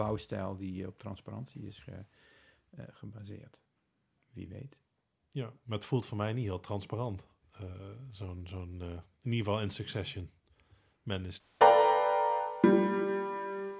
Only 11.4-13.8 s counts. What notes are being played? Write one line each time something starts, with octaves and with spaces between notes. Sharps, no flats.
A4 B4 D5 F5 G5 A#5
G3